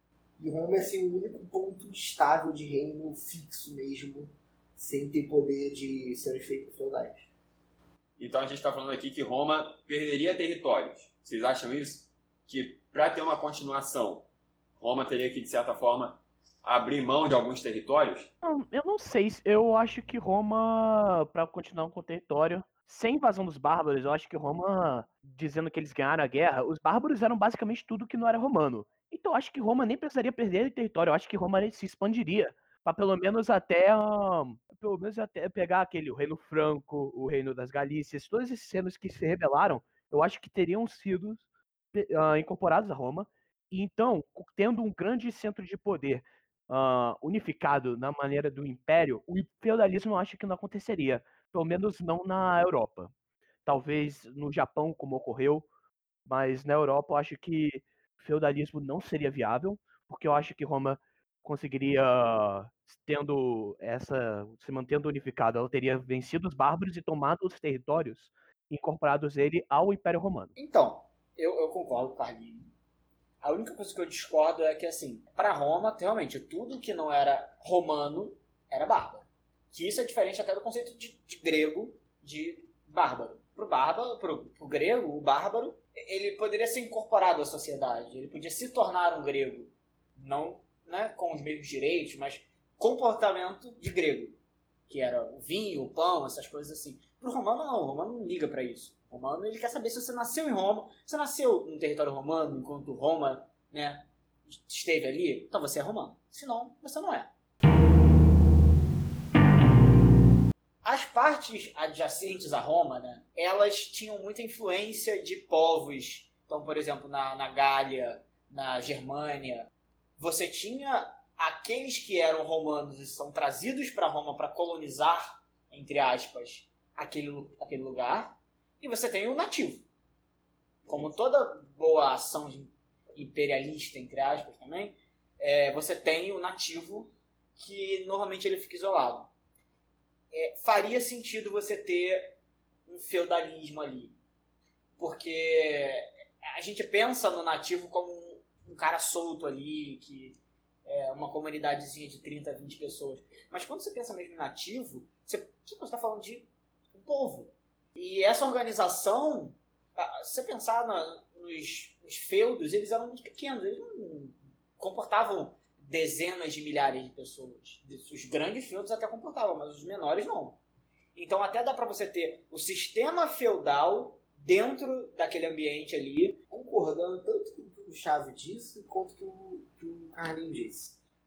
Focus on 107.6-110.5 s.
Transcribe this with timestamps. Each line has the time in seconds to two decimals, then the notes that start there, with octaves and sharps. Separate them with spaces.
107.63 F#1 D#2 D#3 E3
109.35 G1 G#2 D4
109.61 A#1 C3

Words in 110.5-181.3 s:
As partes adjacentes a Roma, né, elas tinham muita influência de povos. Então, por exemplo, na, na Gália, na Germânia, você tinha aqueles que eram romanos e são trazidos para Roma para colonizar, entre aspas, aquele, aquele lugar, e você tem o nativo como toda boa ação imperialista, entre aspas, também, é, você tem o nativo que normalmente ele fica isolado. É, faria sentido você ter um feudalismo ali. Porque a gente pensa no nativo como um, um cara solto ali, que é uma comunidadezinha de 30, 20 pessoas. Mas quando você pensa mesmo em nativo, você está falando de um povo. E essa organização se você pensar na, nos, nos, feudos, eles eram muito pequenos, eles não comportavam dezenas de milhares de pessoas. Os grandes feudos até comportavam, mas os menores não. Então até dá para você ter o sistema feudal dentro daquele ambiente ali. Concordando tanto com o Chave disse quanto com o que o Carlinhos disse.